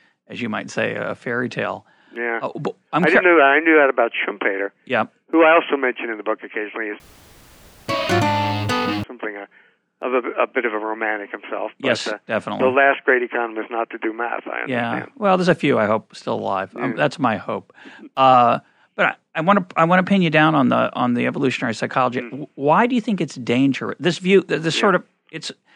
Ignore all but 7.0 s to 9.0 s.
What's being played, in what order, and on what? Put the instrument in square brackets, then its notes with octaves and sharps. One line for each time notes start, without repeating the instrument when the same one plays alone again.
[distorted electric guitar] D#4 E4 [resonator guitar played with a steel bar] C#5
[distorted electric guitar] G#2 [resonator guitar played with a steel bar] F#3 F4
[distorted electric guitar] G#2 [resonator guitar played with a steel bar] D4
[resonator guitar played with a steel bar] B3 [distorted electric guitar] G4 A4
[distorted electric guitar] G#2 D#4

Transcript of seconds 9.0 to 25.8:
something uh, of a, a bit of a romantic himself. But, yes, uh, definitely. the last great economist not to do math. I Yeah. Well, there's a few I hope still alive. Um, that's my hope. Uh, but I want to I want to pin you down on the on the evolutionary psychology. Mm. Why do you think it's dangerous? This view, th- this sort of it's